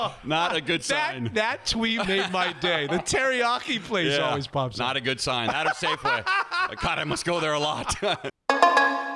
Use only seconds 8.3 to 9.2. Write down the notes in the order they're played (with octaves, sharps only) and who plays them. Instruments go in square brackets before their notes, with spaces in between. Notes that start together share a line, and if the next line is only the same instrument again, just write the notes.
[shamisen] C#4
F4
C#4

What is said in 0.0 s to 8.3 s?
Not a good sign. That that tweet made my day. The teriyaki place Yeah. always pops up. Not a good sign. That or Safeway. God, I must go there a lot.